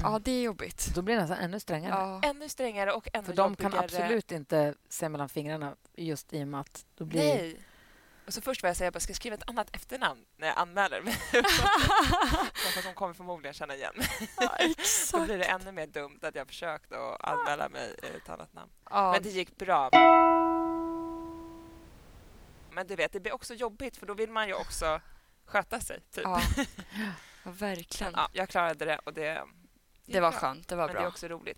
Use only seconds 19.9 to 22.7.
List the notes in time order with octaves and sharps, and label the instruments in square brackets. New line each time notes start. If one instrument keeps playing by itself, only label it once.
[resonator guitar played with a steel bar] E4 F#5